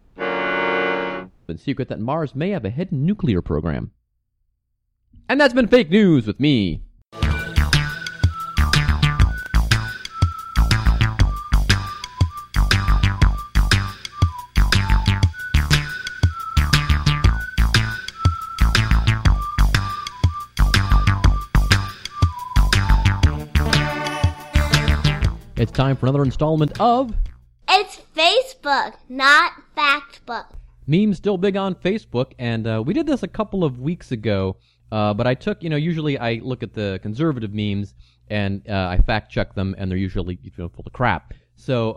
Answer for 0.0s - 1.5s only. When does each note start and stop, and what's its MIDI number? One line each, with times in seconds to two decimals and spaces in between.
0.18 1.19 42
0.18 1.19 46
0.18 1.19 50
0.18 1.19 54